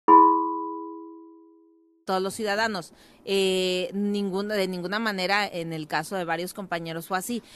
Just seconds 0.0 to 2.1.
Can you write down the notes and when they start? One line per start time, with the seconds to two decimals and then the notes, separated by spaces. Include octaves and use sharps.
0.08 E4 G#4 B5 C6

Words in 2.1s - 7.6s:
todos los ciudadanos. Eh, ninguna, de ninguna manera en el caso de varios compañeros fue así.